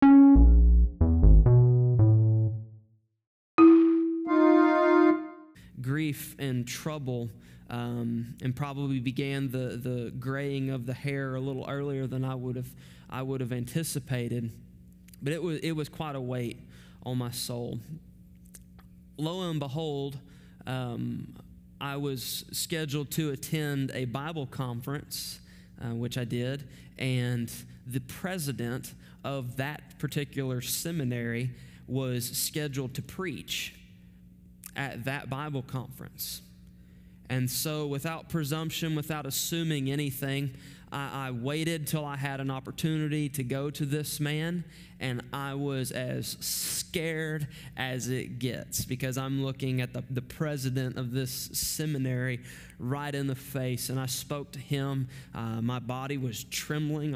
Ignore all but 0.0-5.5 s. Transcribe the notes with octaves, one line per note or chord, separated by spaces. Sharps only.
C#4
A#1
E2
G#1
B2
A2
E4
D#4 F4 F5